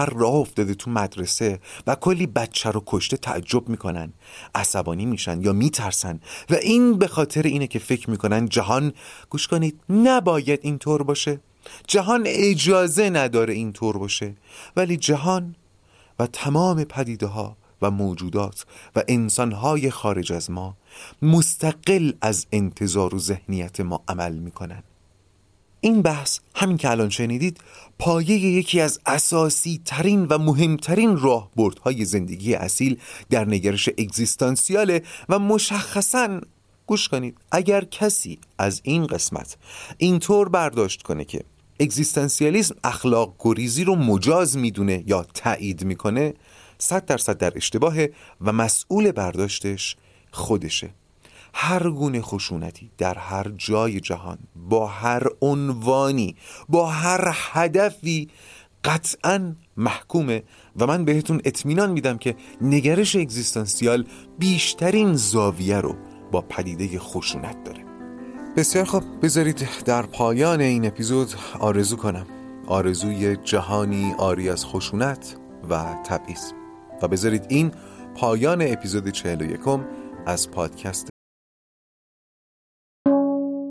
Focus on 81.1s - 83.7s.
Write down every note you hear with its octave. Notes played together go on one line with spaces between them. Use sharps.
C#4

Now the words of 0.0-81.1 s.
راه افتاده تو مدرسه و کلی بچه رو کشته تعجب می‌کنن عصبانی میشن یا میترسن و این به خاطر اینه که فکر می‌کنن جهان گوش کنید نباید اینطور باشه. جهان اجازه نداره اینطور باشه. ولی جهان و تمام پدیده ها و موجودات و انسانهای خارج از ما مستقل از انتظار و ذهنیت ما عمل می‌کنن. این بحث همین که الان شنیدید پایه یکی از اساسی ترین و مهمترین راهبردهای زندگی اصیل در نگرش اگزیستانسیاله و مشخصا گوش کنید اگر کسی از این قسمت اینطور برداشت کنه که اگزیستانسیالیسم اخلاق گریزی رو مجاز می‌دونه یا تایید می‌کنه صد درصد در اشتباهه و مسئول برداشتش خودشه. هر گونه خشونتی در هر جای جهان با هر عنوانی با هر هدفی قطعا محکومه و من بهتون اطمینان میدم که نگرش اگزیستانسیال بیشترین زاویه رو با پدیده خشونت داره. بسیار خب بذارید در پایان این اپیزود آرزو کنم. آرزوی جهانی آری از خشونت و تبعیض. و بذارید این پایان اپیزود 41 از پادکست